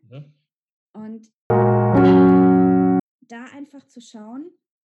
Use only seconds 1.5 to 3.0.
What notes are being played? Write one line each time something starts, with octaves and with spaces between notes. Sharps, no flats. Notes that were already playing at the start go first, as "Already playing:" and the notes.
Already playing: A#2 G#3 F#4 A#4
F#3 C#4 F#4